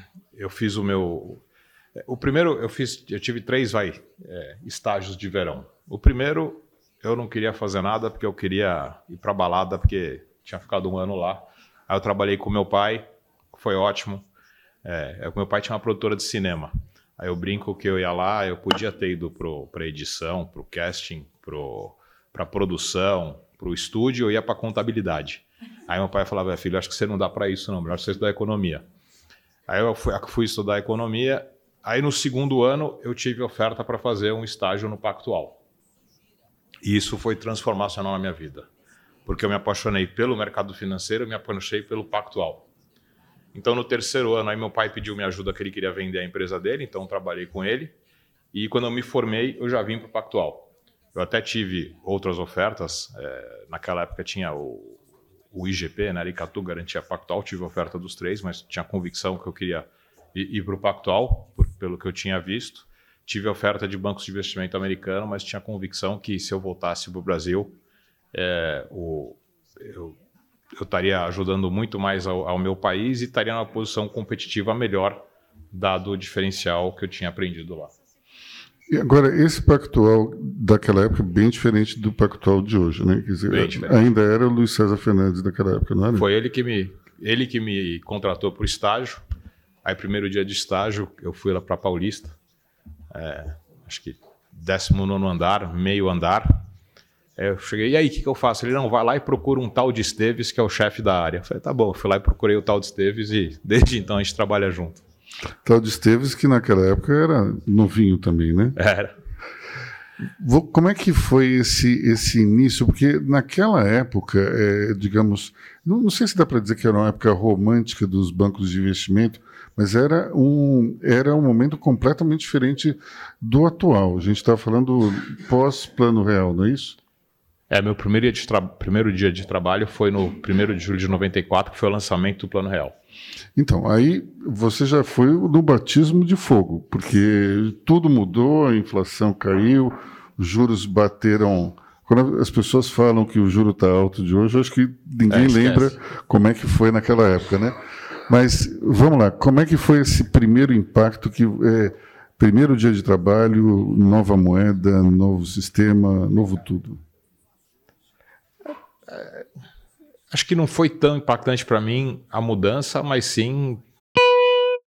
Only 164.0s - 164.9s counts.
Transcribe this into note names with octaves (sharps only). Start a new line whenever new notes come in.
B4